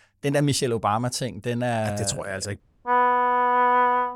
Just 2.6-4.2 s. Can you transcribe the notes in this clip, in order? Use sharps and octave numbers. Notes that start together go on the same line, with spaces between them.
B3